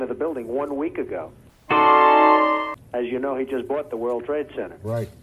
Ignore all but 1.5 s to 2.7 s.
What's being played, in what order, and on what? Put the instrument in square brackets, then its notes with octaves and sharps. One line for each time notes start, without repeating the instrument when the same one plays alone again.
[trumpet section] C#4 A5 [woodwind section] D#4 C6 [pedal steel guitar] F#4 A4 D6 [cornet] D5